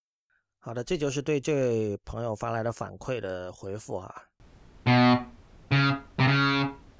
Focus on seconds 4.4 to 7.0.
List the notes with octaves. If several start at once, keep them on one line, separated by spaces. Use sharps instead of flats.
B2
C#3
C3
C#3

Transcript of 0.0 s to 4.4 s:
好的，这就是对这位朋友发来的反馈的回复哈。